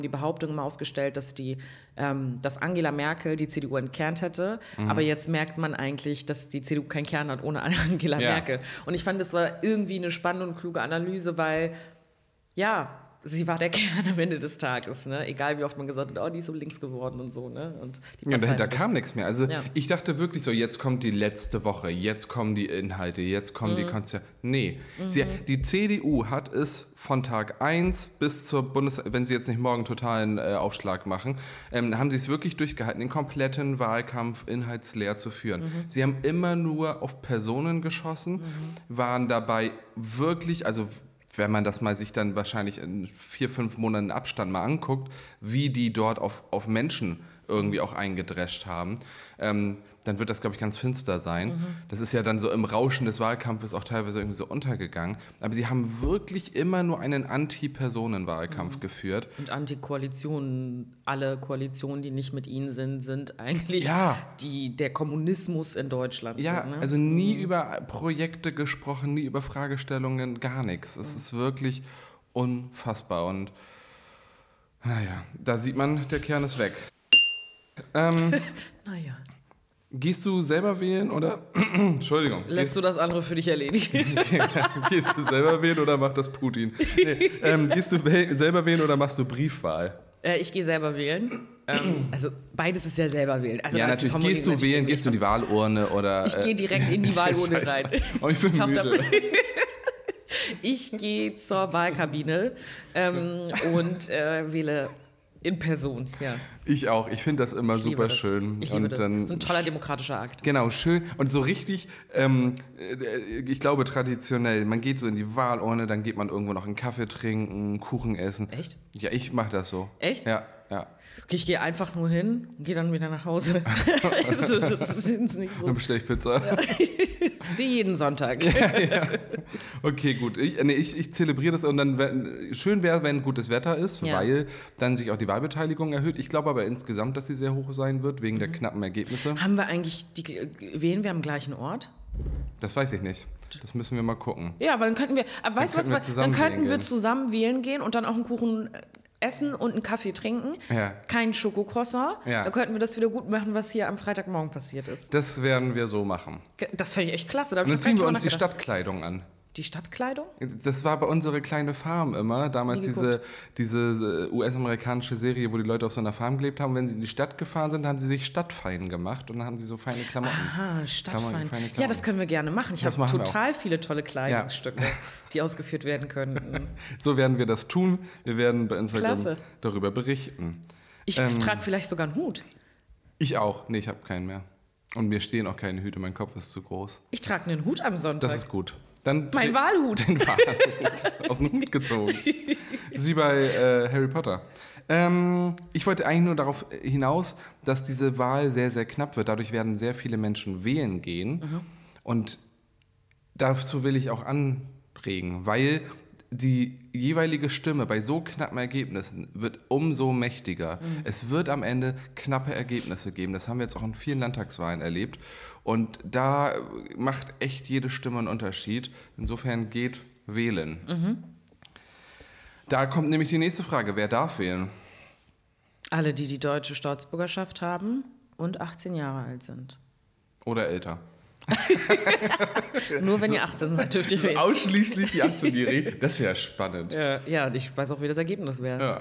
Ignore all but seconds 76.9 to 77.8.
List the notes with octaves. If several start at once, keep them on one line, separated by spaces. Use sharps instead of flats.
F7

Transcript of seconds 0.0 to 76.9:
die Behauptung immer aufgestellt, dass die, ähm, dass Angela Merkel die CDU entkernt hätte. Mhm. Aber jetzt merkt man eigentlich, dass die CDU keinen Kern hat ohne Angela Ja. Merkel. Und ich fand, das war irgendwie eine spannende und kluge Analyse, weil ja, sie war der Kern am Ende des Tages. Ne? Egal wie oft man gesagt hat, oh, die ist so links geworden und so. Ne? Und Ja, dahinter kam nichts mehr. Also Ja. ich dachte wirklich so, jetzt kommt die letzte Woche, jetzt kommen die Inhalte, jetzt kommen Mhm. die Konzerte. Nee, sie, die CDU hat es von Tag 1 bis zur Bundes... Wenn sie jetzt nicht morgen totalen äh, Aufschlag machen, ähm, haben sie es wirklich durchgehalten, den kompletten Wahlkampf inhaltsleer zu führen. Mhm. Sie haben immer nur auf Personen geschossen, waren dabei wirklich... also wenn man das mal sich dann wahrscheinlich in vier, fünf Monaten Abstand mal anguckt, wie die dort auf, auf Menschen irgendwie auch eingedrescht haben, ähm, dann wird das, glaube ich, ganz finster sein. Das ist ja dann so im Rauschen des Wahlkampfes auch teilweise irgendwie so untergegangen. Aber sie haben wirklich immer nur einen Anti-Personen-Wahlkampf geführt. Und Antikoalitionen, alle Koalitionen, die nicht mit ihnen sind, sind eigentlich Ja. die, der Kommunismus in Deutschland. Ja, so, ne? also nie über Projekte gesprochen, nie über Fragestellungen, gar nichts. Es ist wirklich unfassbar und naja, da sieht man, der Kern ist weg.